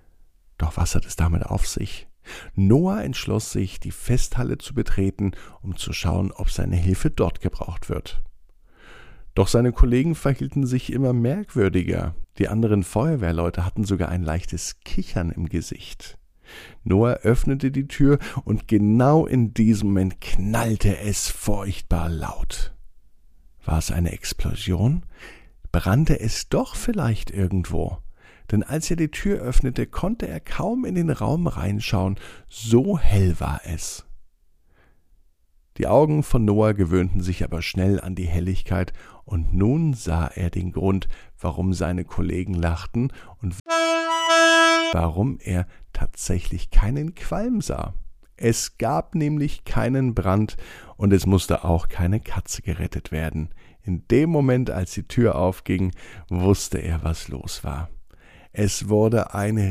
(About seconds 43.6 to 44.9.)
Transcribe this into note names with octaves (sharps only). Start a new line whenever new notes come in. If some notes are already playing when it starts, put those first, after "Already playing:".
E4
B5
E4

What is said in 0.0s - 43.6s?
Doch was hat es damit auf sich? Noah entschloss sich, die Festhalle zu betreten, um zu schauen, ob seine Hilfe dort gebraucht wird. Doch seine Kollegen verhielten sich immer merkwürdiger. Die anderen Feuerwehrleute hatten sogar ein leichtes Kichern im Gesicht. Noah öffnete die Tür und genau in diesem Moment knallte es furchtbar laut. War es eine Explosion? Brannte es doch vielleicht irgendwo? Denn als er die Tür öffnete, konnte er kaum in den Raum reinschauen, so hell war es. Die Augen von Noah gewöhnten sich aber schnell an die Helligkeit, und nun sah er den Grund, warum seine Kollegen lachten und